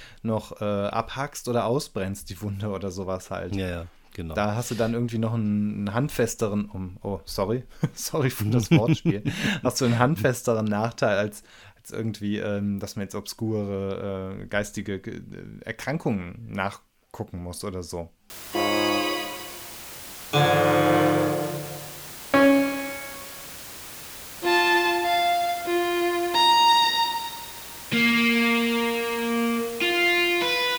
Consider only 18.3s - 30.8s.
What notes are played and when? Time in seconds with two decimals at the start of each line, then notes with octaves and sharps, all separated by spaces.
18.54 G#2 F4 C#5 B5 D#6
20.33 G#2 D3 D#3 F3
22.34 C#4
24.43 F4 A5
25.03 F5
25.67 F4
26.34 A#5
27.93 A#3
29.82 F4
30.42 B4